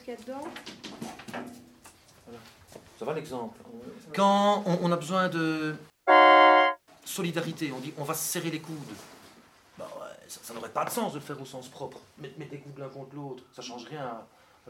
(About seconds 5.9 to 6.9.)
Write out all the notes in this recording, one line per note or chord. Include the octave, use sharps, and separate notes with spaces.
D#4 F#4 C#5 F5 A#5 C6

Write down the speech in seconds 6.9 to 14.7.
solidarité, on dit on va se serrer les coudes. Bah ouais, ça, ça n'aurait pas de sens de le faire au sens propre. Mettre, mettre les coudes l'un contre l'autre, ça change rien à, à